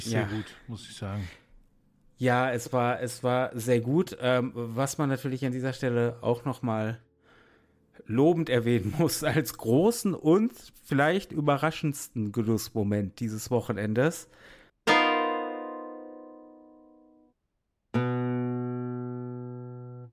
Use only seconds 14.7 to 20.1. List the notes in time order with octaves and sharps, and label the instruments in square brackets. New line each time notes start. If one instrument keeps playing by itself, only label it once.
[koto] B3 D#4 F4 A#4 C5
[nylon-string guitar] B2 B3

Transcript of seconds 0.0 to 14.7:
sehr ja. gut, muss ich sagen. Ja, es war, es war sehr gut. Ähm, was man natürlich an dieser Stelle auch noch mal lobend erwähnen muss als großen und vielleicht überraschendsten Genussmoment dieses Wochenendes,